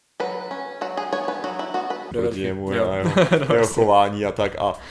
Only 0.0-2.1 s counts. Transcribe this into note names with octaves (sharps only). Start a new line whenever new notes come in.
F#3 B4
C#4
F#3 F#4
G#4
B3 C#5
B4
F#3 F#4
E4
B3 F#4
B4